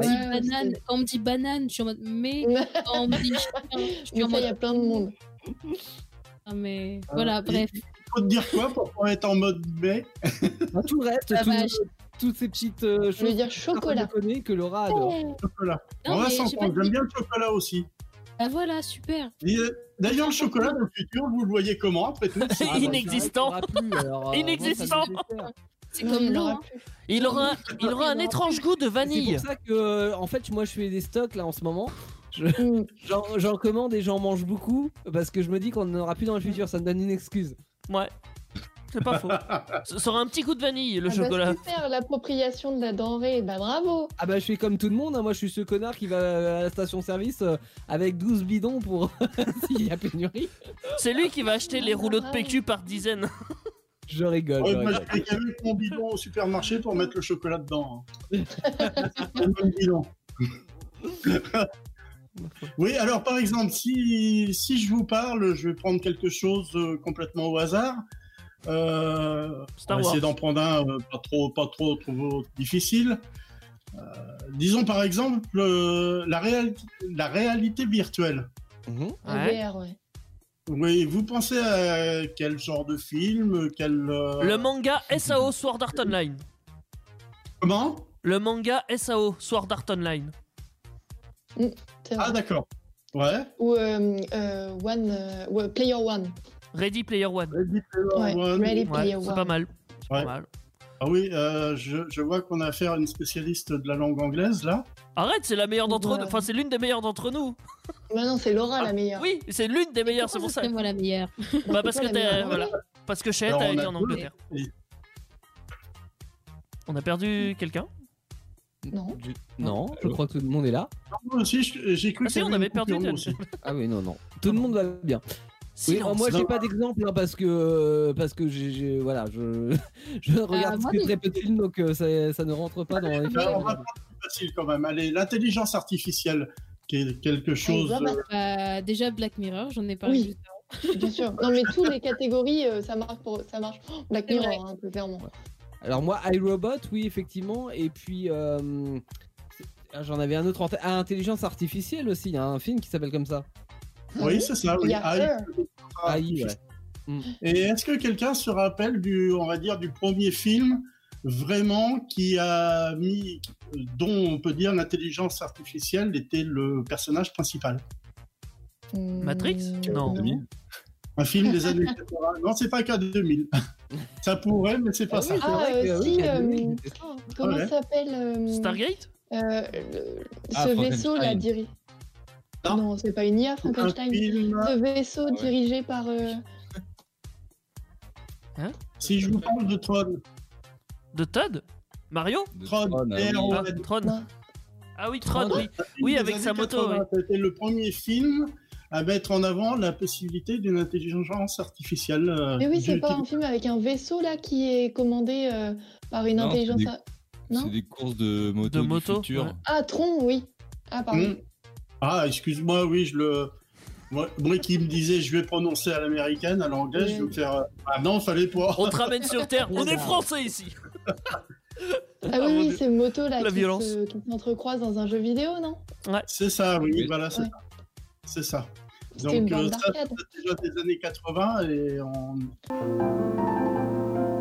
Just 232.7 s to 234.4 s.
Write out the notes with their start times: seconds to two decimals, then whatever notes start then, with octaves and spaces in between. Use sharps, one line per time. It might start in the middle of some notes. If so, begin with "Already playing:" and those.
Already playing: C4 A5
232.81 A#2
233.00 C2 G5
233.18 A3
233.38 C2 A#5
233.47 A5
233.56 C4 G5
233.66 A5
233.76 A#2 G5
233.95 C4
234.15 C4 F5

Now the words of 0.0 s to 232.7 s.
Pareil. dit Ouais, banane, quand on me dit banane, je suis en mode mais. Quand on me dit je suis Mais en ça, il y mode a plein de monde. ah, mais Ah, voilà, bref. Faut te dire quoi pour être en mode mais? Bah, tout le reste, La tout- vache. toutes ces petites euh, Je veux choses dire chocolat. que Laura adore. chocolat. Non, On va s'entendre. J'aime bien le chocolat aussi. Ah voilà, super. Euh, D'ailleurs, le chocolat dans le futur, vous le voyez comment après tout? Ah, bah, Inexistant. plus, alors, euh, Inexistant. C'est comme l'eau. aura hein. Il aura, il aura un étrange goût de C'est vanille. pour ça que, euh, en fait, moi, je fais des stocks là en ce moment. Mm. J'en j'en commande et j'en mange beaucoup parce que je me dis qu'on n'en aura plus dans le futur. Ça me donne une excuse. Ouais. C'est pas faux. Ça ça aura un petit goût de vanille, le Ah bah, chocolat. super, l'appropriation de la denrée. Bah bravo. Ah bah, je fais comme tout le monde. hein. Moi, je suis ce connard qui va à la station-service euh, avec 12 bidons pour s'il y a pénurie. C'est lui qui va acheter les rouleaux de PQ par dizaines. Je rigole. Ouais, je moi, rigole. avec mon bidon au supermarché pour mettre le chocolat dedans. hein. Même bidon. oui, alors par exemple, si, si je vous parle, je vais prendre quelque chose euh, complètement au hasard. Euh, Star on va essayer d'en prendre un euh, pas trop, pas trop, trop difficile. Euh, disons par exemple euh, la, réal- la réalité virtuelle. En Ouais. VR, ouais. Oui, vous pensez à quel genre de film, quel euh, Le manga SAO Sword Art Online. comment? Le manga SAO Sword Art Online. C'est Ah d'accord. Ouais. Ou euh, euh, One, euh, Player One. Ready Player One. Ouais, One. Ready Ouais, Player c'est One. pas mal. C'est Ouais. pas mal. Ah oui, euh, je, je vois qu'on a affaire à une spécialiste de la langue anglaise là. Arrête, c'est la meilleure d'entre Ouais. nous. Enfin, c'est l'une des meilleures d'entre nous. Bah non, c'est Laura Ah, la meilleure. Oui, c'est l'une des meilleures, c'est pour ça. C'est moi la meilleure. Bah, parce que t'es. Voilà. Parce que Chet a on été a en. Angleterre. Et- On a perdu quelqu'un Non. Non, je crois que tout le monde est là. Moi aussi, j'ai cru Ah qu'il si, on avait perdu. Ah oui, non, non. Tout le monde va bien. Oui, moi j'ai pas d'exemple hein, parce que parce que j'ai voilà je je regarde moi, que très peu de films donc euh, ça, ça ne rentre pas dans les Alors, on va facile quand même. Allez, l'intelligence artificielle, qui est quelque chose. bah, bah, euh, déjà Black Mirror, j'en ai parlé Oui. juste avant. Bien sûr. Non, mais toutes les catégories, euh, ça marche pour, ça marche. Oh, Black Mirror, hein, un peu clairement. Alors moi iRobot oui effectivement et puis euh, ah, j'en avais un autre en tête. Ah, intelligence artificielle aussi, il y a un film qui s'appelle comme ça. Oui, c'est ça. Oui. Ah, ouais. Et est-ce que quelqu'un se rappelle du, on va dire, du premier film vraiment qui a mis, dont on peut dire l'intelligence artificielle était le personnage principal? Hmm, Matrix? Non. Un film des années 80. Non, c'est pas qu'à 2000. ça pourrait, mais c'est pas Ah ça. oui, Ah, euh, oui, si, il y a deux euh, comment s'appelle euh, Stargate? euh, le- Ah, Ce vaisseau là Frankenstein. Non. Non, c'est pas une IA, Un Frankenstein. film, Ce vaisseau ouais. dirigé par. euh, si je vous parle de Tron, De Todd Mario De Tron, Tron, ah et oui. on Ah, Tron. Ah oui, Tron, Tron. oui. Avec sa moto, 80, C'était le premier film à mettre en avant la possibilité d'une intelligence artificielle. euh, Mais oui, c'est pas un film avec un vaisseau là qui est commandé euh, par une Non, intelligence. c'est des- C'est des courses de moto De du moto, futur. ouais. Ah, Tron, oui. Ah, pardon. Hmm. Ah, excuse-moi, oui, je le. Moi, moi qui me disais, je vais prononcer à l'américaine, à l'anglais, je vais me faire. euh, Ah non, fallait pas. On te ramène sur Terre. On est français ici. Ah oui, oui, Dieu. c'est moto là La qui violence. se- qui s'entrecroisent dans un jeu vidéo, non? C'est ça, oui, Oui. voilà, c'est Ouais. ça. C'est ça. Donc, bande euh, ça, c'est déjà des années 80 et on-